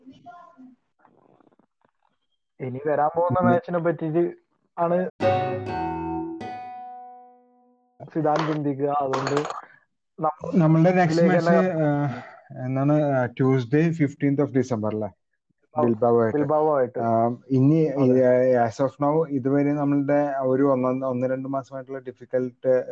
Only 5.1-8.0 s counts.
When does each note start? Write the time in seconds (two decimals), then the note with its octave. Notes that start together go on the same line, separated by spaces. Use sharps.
5.20 G#2 C3 B3 F#4 C#5
5.66 E2 F#4
6.41 B3